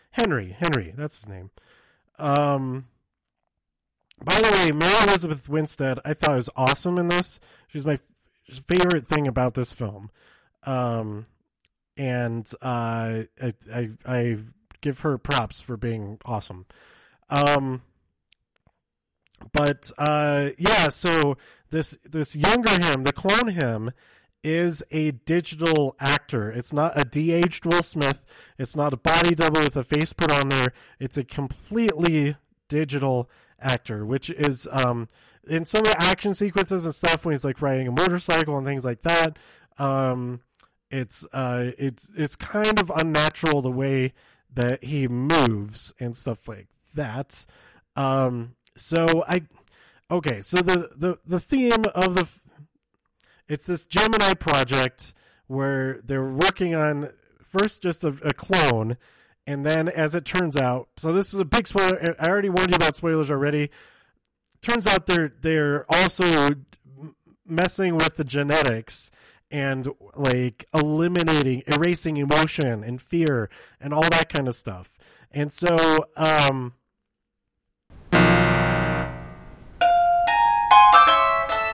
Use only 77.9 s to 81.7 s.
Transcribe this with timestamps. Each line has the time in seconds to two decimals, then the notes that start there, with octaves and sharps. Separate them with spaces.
78.12 B1 D#3 F3
79.81 F5
80.27 G#5 A#5
80.71 F#5 G#5 C6
80.92 F5 D6 E6 G6
81.07 C#5 E5 C6
81.49 A4 E5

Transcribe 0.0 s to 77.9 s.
Henry. Henry. That's his name. Um, by the way, Mary Elizabeth Winstead, I thought was awesome in this. She's my favorite thing about this film. Um, and uh, I, I, I give her props for being awesome. Um, but uh, yeah, so this this younger him, the clone him, is a digital actor. It's not a de-aged Will Smith. It's not a body double with a face put on there. It's a completely digital actor, which is um, in some of the action sequences and stuff when he's like riding a motorcycle and things like that. Um, it's uh, it's it's kind of unnatural the way that he moves and stuff like that. Um, so I okay, so the the the theme of the it's this Gemini project where they're working on first just a, a clone and then, as it turns out, so this is a big spoiler. I already warned you about spoilers already. Turns out they're they're also messing with the genetics, and like eliminating, erasing emotion and fear and all that kind of stuff. And so, um,